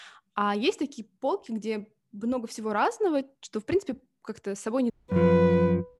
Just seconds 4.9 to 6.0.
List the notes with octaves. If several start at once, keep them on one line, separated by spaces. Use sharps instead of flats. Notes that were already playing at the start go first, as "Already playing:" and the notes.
F#2 F3 B4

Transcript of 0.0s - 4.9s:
А есть такие полки, где много всего разного, что, в принципе, как-то с собой не